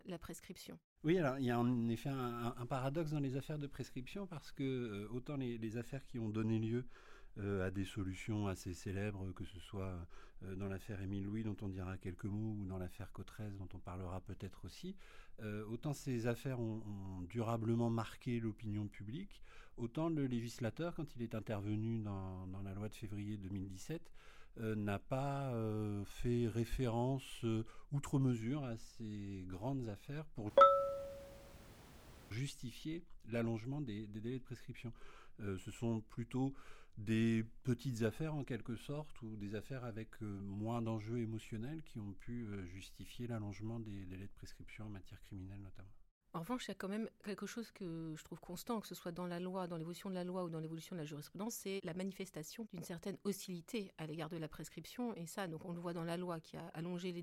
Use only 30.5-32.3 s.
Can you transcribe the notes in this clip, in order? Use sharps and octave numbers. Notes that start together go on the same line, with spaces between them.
C#5 E6